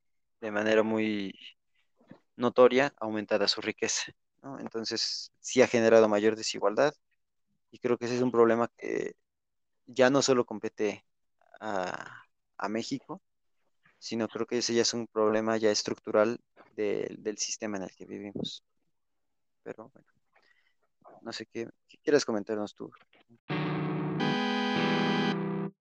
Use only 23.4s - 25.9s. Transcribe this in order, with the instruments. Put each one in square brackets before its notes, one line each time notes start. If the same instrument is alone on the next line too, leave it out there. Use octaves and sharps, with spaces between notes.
[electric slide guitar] D3 D#3 F#3
[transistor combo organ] G#3 B3 G5
[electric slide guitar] E3 G3